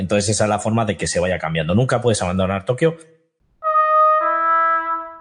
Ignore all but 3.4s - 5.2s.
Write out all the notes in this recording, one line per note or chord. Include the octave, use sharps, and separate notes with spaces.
D#5
E4